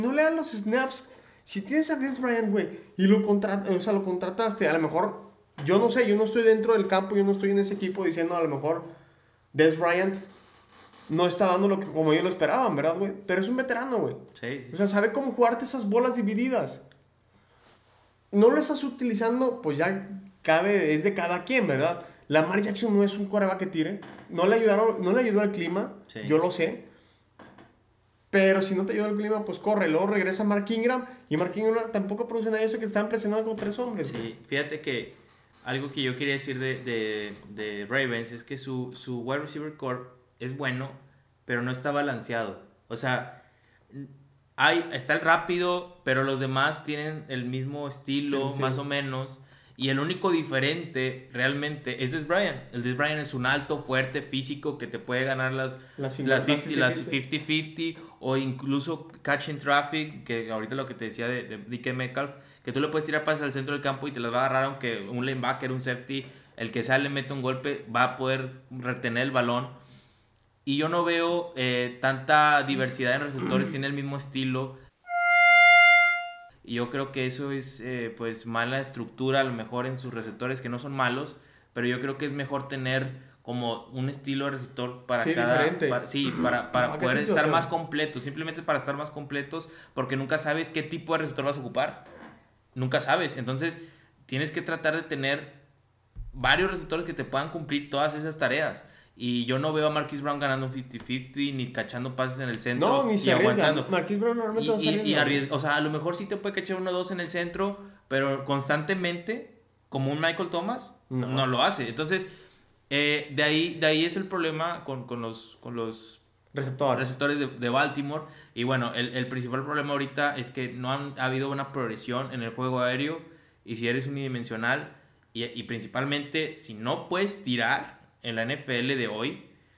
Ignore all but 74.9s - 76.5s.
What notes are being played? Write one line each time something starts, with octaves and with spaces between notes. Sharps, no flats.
F5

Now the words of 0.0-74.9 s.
no le dan los snaps. Si tienes a Des Bryant, güey, y lo, o sea, lo contrataste, a lo mejor, yo no sé, yo no estoy dentro del campo, yo no estoy en ese equipo diciendo a lo mejor Des Bryant no está dando lo que como ellos lo esperaban, ¿verdad, güey? Pero es un veterano, güey. Sí, sí. O sea, sabe cómo jugarte esas bolas divididas. No lo estás utilizando, pues ya cabe, es de cada quien, ¿verdad? Lamar Jackson no es un coreback que tire. No le, ayudaron, no le ayudó al clima, yo lo sé. Pero si no te ayuda el clima, pues corre. Luego regresa Mark Ingram. Y Mark Ingram tampoco produce nada de eso que están presionando con tres hombres. Sí, fíjate que algo que yo quería decir de, de, de Ravens es que su, su wide receiver core es bueno, pero no está balanceado. O sea, hay, está el rápido, pero los demás tienen el mismo estilo, más o menos. Y el único diferente realmente es Des Bryant. El Des Bryant es un alto, fuerte, físico que te puede ganar las 50-50 o incluso catching traffic, que ahorita lo que te decía de, de DK Metcalf, que tú le puedes tirar pases al centro del campo y te las va a agarrar aunque un linebacker, un safety, el que sale mete un golpe, va a poder retener el balón y yo no veo eh, tanta diversidad en receptores, tiene el mismo estilo.